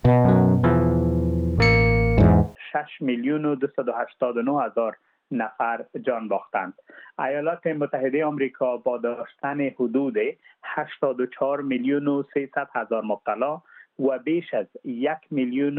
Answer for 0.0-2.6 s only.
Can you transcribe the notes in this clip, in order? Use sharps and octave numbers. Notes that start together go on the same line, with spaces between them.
B2
F#2 F#3
E2 E3 F3
A1 A#3 C#7
E2 G#2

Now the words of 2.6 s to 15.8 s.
6 میلیون و 289 هزار نفر جان باختند. ایالات متحده آمریکا با داشتن حدود 84 میلیون و 300 هزار مبتلا و بیش از یک میلیون